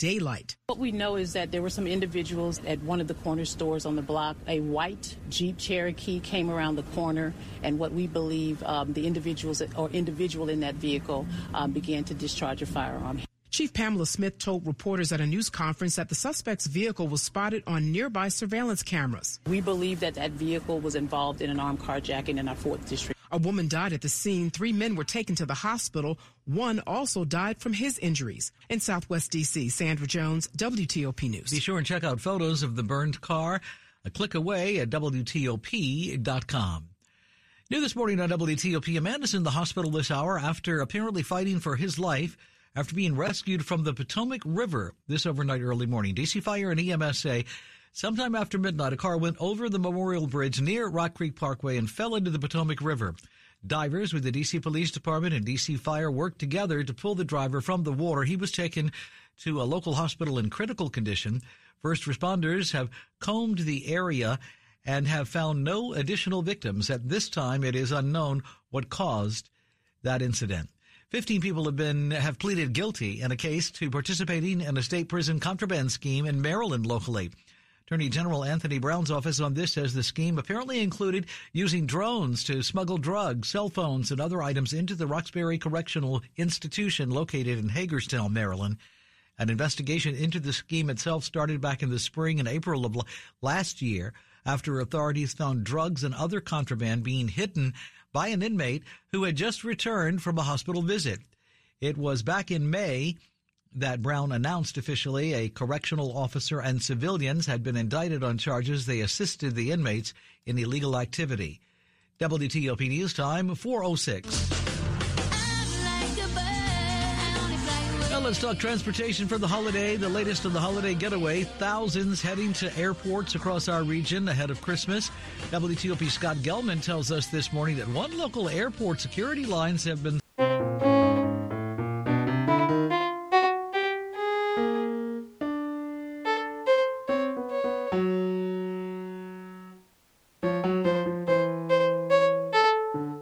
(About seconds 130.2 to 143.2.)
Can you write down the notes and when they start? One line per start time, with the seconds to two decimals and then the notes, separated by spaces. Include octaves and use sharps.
130.39 C3 C4
130.60 A#2
130.80 A2 C#4
131.01 G#2
131.23 G#2
131.51 A2
131.78 A#2
132.06 B2 D4
132.27 C3
132.47 D3 E4
132.69 D#3
132.90 F4
133.32 F#4
133.73 G4
134.15 G#4
134.57 A#3
135.41 D4
136.25 A4
136.67 C5
137.08 C4 C#5
137.37 B3
137.51 C#5
137.64 B3
137.92 F#3
140.43 F3 C#5
140.64 F#3
140.85 F3 C5
141.06 F3
141.28 E3 C5
141.69 C5
142.10 C#5
142.53 A4
142.94 D3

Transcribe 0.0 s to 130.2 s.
daylight. What we know is that there were some individuals at one of the corner stores on the block. A white Jeep Cherokee came around the corner, and what we believe um, the individuals or individual in that vehicle um, began to discharge a firearm. Chief Pamela Smith told reporters at a news conference that the suspect's vehicle was spotted on nearby surveillance cameras. We believe that that vehicle was involved in an armed carjacking in our 4th District. A woman died at the scene. Three men were taken to the hospital. One also died from his injuries. In Southwest D.C., Sandra Jones, WTOP News. Be sure and check out photos of the burned car a click away at WTOP.com. New this morning on WTOP, a man is in the hospital this hour after apparently fighting for his life after being rescued from the Potomac River this overnight early morning. DC Fire and EMS say Sometime after midnight, a car went over the Memorial Bridge near Rock Creek Parkway and fell into the Potomac River. Divers with the DC Police Department and DC Fire worked together to pull the driver from the water. He was taken to a local hospital in critical condition. First responders have combed the area and have found no additional victims. At this time, it is unknown what caused that incident. 15 people have been have pleaded guilty in a case to participating in a state prison contraband scheme in Maryland locally. Attorney General Anthony Brown's office on this says the scheme apparently included using drones to smuggle drugs, cell phones, and other items into the Roxbury Correctional Institution located in Hagerstown, Maryland. An investigation into the scheme itself started back in the spring and April of last year after authorities found drugs and other contraband being hidden by an inmate who had just returned from a hospital visit. It was back in May that Brown announced officially a correctional officer and civilians had been indicted on charges they assisted the inmates in illegal activity. WTOP News Time 406. Let's talk transportation for the holiday. The latest on the holiday getaway. Thousands heading to airports across our region ahead of Christmas. WTOP Scott Gelman tells us this morning that one local airport security lines have been